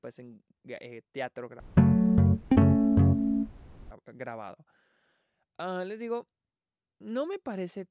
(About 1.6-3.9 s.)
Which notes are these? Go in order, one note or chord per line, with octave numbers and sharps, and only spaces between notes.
F#2 C#3 F#3 A3
F#2 C#3
C4
F#2 C#3 A3 C#4
F#2 C#3